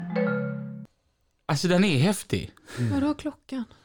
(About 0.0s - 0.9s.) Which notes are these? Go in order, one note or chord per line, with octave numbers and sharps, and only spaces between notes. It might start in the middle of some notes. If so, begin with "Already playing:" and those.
Already playing: F3
G#3
B4 C#5
C#3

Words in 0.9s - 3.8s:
alltså den är häftig. Vadå klockan?